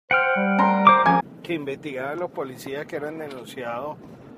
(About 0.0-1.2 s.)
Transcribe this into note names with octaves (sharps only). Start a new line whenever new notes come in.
C5 F#5 G5 F6
G3
A#5 C6
C5 D6
F3 C#4 G#5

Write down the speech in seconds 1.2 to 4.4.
que investigaba a los policías que eran denunciados